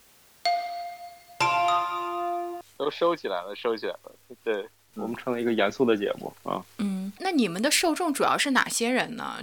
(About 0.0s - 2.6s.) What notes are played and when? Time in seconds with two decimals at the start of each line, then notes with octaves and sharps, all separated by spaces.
0.45 F5
1.41 F4 A5 D7
1.68 D#6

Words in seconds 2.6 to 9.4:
都收起来了，收起来了。对我们成了一个严肃的节目啊。嗯，那你们的受众主要是哪些人呢？